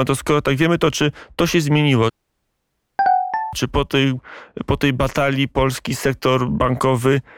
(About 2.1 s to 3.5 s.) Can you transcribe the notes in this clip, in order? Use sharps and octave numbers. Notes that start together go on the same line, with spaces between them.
G5
F#5
A5